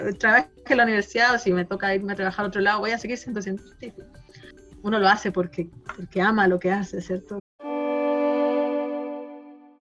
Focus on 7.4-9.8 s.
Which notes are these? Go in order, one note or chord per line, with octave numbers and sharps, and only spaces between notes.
B3 D4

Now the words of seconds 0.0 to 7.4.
Trabajé en la universidad o si me toca irme a trabajar a otro lado, voy a seguir siendo científica. Uno lo hace porque, porque ama lo que hace, ¿cierto?